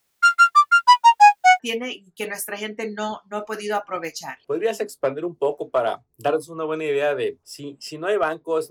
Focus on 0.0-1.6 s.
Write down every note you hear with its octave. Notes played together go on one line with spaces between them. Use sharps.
F6
F6
D6
F6
B5
A#5
G#5
F#5